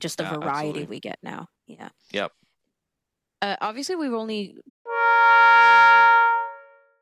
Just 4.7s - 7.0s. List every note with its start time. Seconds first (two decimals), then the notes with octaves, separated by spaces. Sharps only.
4.89 A#4 C#5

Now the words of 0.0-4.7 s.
just the yeah, variety absolutely. we get now yeah yep uh, obviously, we've only